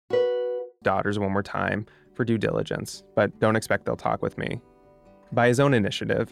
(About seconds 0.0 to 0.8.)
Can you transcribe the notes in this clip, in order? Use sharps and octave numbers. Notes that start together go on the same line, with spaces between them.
F#4 B4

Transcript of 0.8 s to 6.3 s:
daughters one more time for due diligence, but don't expect they'll talk with me. By his own initiative,